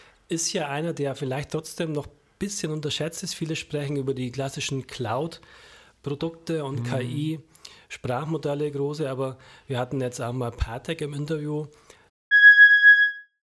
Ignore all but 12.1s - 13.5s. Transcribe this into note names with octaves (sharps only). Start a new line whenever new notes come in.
G#6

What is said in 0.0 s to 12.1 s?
ist ja einer, der vielleicht trotzdem noch ein bisschen unterschätzt ist. Viele sprechen über die klassischen Cloud-Produkte und hm. KI. Sprachmodelle große, aber wir hatten jetzt auch mal Patek im Interview,